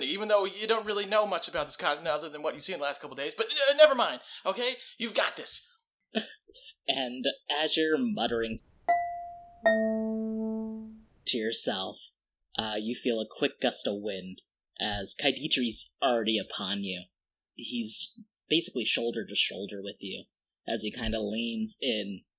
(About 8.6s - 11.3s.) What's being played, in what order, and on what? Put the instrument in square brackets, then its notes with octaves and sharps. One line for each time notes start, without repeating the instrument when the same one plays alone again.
[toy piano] F5
[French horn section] A3 [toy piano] E5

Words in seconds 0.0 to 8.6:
even though you don't really know much about this continent other than what you've seen the last couple days. But uh, never mind, okay? You've got this. And as you're muttering